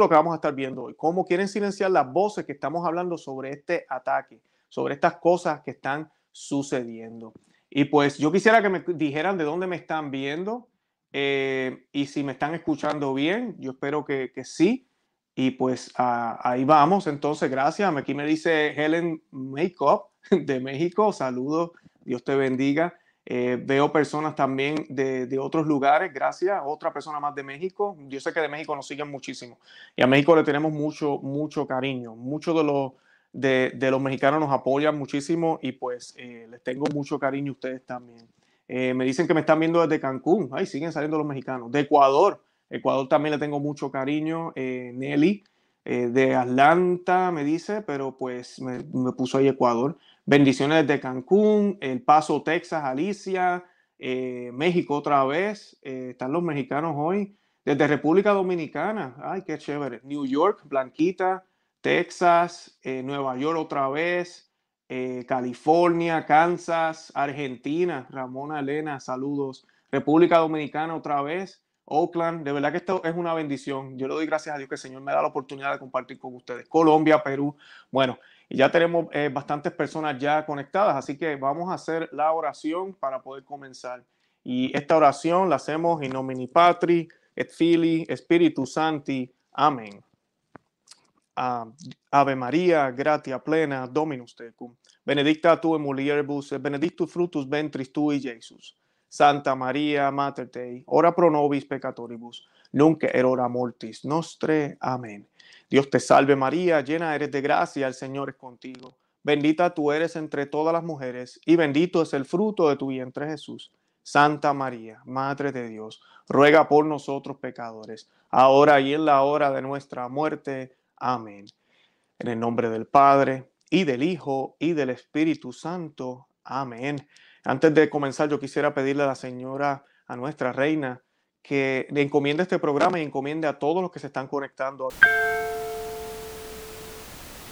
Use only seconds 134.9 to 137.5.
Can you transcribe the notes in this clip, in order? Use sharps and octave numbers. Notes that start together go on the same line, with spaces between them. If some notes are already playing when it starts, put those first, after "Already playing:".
A4 F5 G6